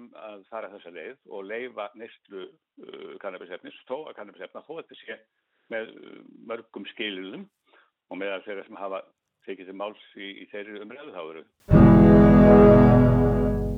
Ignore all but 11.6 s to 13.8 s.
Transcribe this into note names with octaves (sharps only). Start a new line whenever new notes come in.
G1 E2 B2 E3 G3 G#3